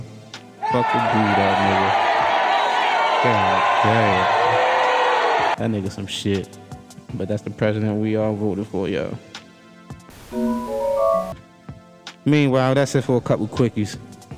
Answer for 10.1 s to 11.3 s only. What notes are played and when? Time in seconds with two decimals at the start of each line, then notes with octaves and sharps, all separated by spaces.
10.31 A#3 B3 F#4 B4 D#5 A#5
10.47 B5
10.66 A4 C#5 G#5
10.80 C#5 D5 A#5
10.97 D#5 E5 C#6 D6
11.14 F#3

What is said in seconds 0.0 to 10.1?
Fucking boo that nigga. God damn. That nigga some shit. But that's the president we all voted for, y'all.